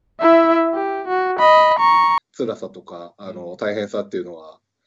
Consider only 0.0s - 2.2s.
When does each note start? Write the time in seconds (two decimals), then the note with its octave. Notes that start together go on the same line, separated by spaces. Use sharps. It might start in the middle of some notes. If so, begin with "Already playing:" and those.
0.20 E4 E5
0.74 G4
1.08 F#4
1.39 D#5 B5
1.79 A#5 C#6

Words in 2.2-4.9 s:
辛さとか、あの、大変さっていうのは